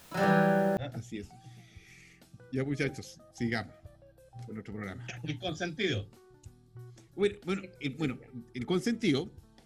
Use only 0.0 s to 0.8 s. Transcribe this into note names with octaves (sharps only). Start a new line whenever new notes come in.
E3 F#3 G3 E4 G4